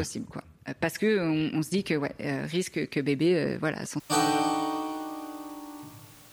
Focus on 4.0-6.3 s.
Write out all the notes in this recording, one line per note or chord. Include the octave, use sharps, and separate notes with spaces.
D4 D#4 F#4 G4 A4 B4